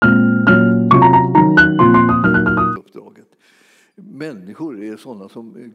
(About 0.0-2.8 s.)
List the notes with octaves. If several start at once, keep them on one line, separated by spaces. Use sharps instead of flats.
A#2 G#3 C4 F6
A#2 F#3 C#4 F6
C3 F#3 C#4 F4 C#6
A#5
A#5
D#3 F#3 C#4 A#5
F#6
A#2 F3 C4 F4 C6
C6
D#6
A#2 F#3 A#3 D#4 F6
F#6
F6
D#6